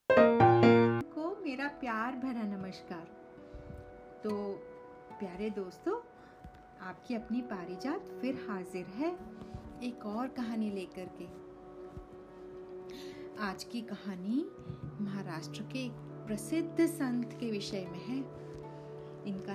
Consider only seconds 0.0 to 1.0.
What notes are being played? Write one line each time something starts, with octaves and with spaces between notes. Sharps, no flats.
C5
A#3 D#5
A#2 G5
A#3